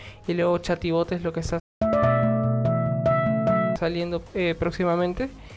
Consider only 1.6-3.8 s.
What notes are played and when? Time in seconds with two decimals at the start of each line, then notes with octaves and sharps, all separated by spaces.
1.81 A3 E5
1.93 D5
2.02 B2 E5
2.23 A3
2.44 B2
2.65 E3 E5
2.86 C#3
3.06 C#3 E5
3.26 A3
3.47 F#3 E5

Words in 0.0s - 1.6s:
y luego Chatibot es lo que está